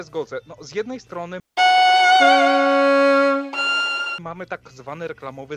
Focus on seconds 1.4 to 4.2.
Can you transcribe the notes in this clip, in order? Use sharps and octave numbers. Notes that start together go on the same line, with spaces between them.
F#5
C#4
F6